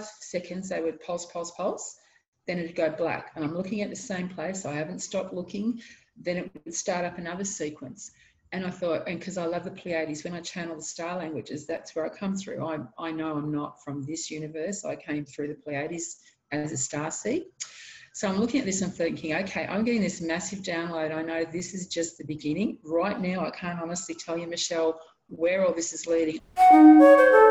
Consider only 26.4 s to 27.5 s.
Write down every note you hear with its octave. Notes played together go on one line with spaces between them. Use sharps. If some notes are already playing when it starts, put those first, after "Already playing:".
F#5
D#4
C#5
C5
A4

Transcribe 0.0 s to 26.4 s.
seconds, they would pulse, pulse, pulse. Then it'd go black. And I'm looking at the same place. I haven't stopped looking. Then it would start up another sequence. And I thought, and because I love the Pleiades, when I channel the star languages, that's where I come through. I, I know I'm not from this universe. I came through the Pleiades as a star seed. So I'm looking at this and thinking, okay, I'm getting this massive download. I know this is just the beginning. Right now, I can't honestly tell you, Michelle, where all this is leading.